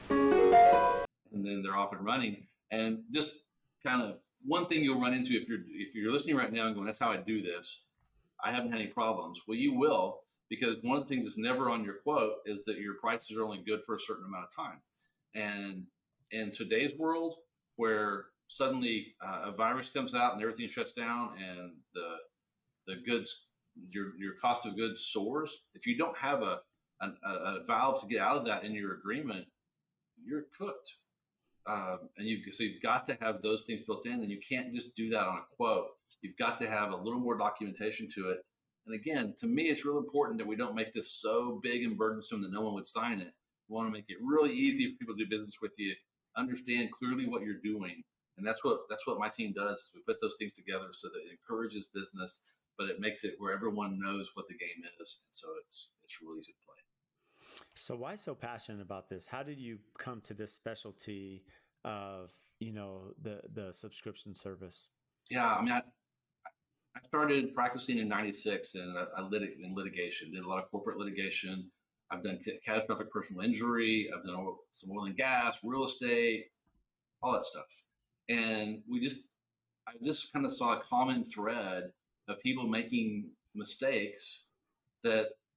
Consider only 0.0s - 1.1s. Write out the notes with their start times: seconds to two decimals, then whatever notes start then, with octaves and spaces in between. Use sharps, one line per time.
0.10 C#4 G#4
0.31 F#4
0.38 A#4
0.52 F5
0.66 C#5
0.72 B4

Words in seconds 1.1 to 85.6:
and then they're off and running. And just kind of one thing you'll run into if you're if you're listening right now and going, "That's how I do this." I haven't had any problems. Well, you will because one of the things that's never on your quote is that your prices are only good for a certain amount of time. And in today's world, where suddenly uh, a virus comes out and everything shuts down and the the goods your your cost of goods soars. If you don't have a, a, a valve to get out of that in your agreement, you're cooked. Um, and you so you've got to have those things built in, and you can't just do that on a quote. You've got to have a little more documentation to it. And again, to me, it's real important that we don't make this so big and burdensome that no one would sign it. We want to make it really easy for people to do business with you. Understand clearly what you're doing, and that's what that's what my team does. Is we put those things together so that it encourages business but it makes it where everyone knows what the game is. And so it's it's really easy to play. So why so passionate about this? How did you come to this specialty of you know the the subscription service? Yeah, I mean, I, I started practicing in '96 and I, I lit in litigation. Did a lot of corporate litigation. I've done catastrophic personal injury. I've done some oil and gas, real estate, all that stuff. And we just, I just kind of saw a common thread of people making mistakes that